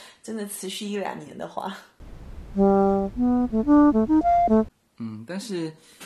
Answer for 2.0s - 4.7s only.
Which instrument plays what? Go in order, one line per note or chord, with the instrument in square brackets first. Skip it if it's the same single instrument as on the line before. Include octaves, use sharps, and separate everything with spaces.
[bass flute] G3
B3
A3
D4
A3
D#4
F5
A3